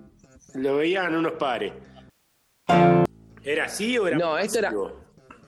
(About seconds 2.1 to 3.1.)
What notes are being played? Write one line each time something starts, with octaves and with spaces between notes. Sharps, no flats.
F2 D3 F3 F5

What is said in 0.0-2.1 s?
Lo veían unos pares.